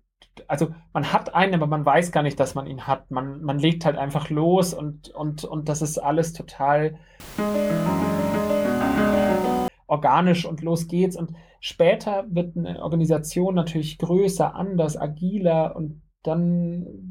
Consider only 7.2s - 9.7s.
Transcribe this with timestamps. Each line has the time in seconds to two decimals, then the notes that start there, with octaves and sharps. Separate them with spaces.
7.38 G#3
7.54 D4
7.70 E3
7.86 F#2
8.02 G#3
8.18 D4
8.34 G#3
8.49 D4
8.65 B2
8.81 C#2
8.97 G#3
9.13 D4
9.29 F#3
9.44 B3